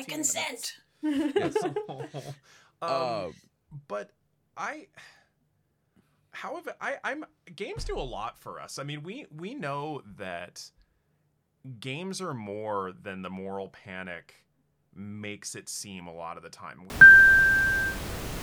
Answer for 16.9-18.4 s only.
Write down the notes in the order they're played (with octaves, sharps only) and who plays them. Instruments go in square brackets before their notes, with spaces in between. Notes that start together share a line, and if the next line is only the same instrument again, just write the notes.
[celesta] G6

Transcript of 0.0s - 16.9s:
I consent. Uh, but I however I I'm games do a lot for us. I mean, we we know that games are more than the moral panic makes it seem a lot of the time.